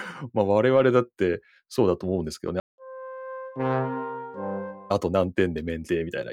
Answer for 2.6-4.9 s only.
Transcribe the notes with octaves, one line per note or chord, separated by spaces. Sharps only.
C5
C3 A#4
G2 C5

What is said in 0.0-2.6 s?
まあ我々だってそうだと思うんですけどね。